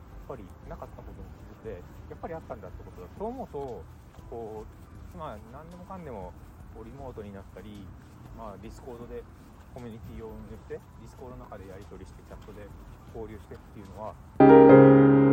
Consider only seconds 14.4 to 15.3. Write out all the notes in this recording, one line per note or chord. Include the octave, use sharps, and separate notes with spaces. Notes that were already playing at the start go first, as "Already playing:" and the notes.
Already playing: C#2 C#3 D#4 G4
A#4
C#3 C5